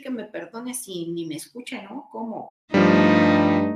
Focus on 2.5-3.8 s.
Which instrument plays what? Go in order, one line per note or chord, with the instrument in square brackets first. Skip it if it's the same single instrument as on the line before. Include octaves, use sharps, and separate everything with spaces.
[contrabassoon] G2 [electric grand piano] F3 G3 [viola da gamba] A3 D#4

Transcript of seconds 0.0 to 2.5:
que me perdone si ni me escucha, no? ¿Cómo?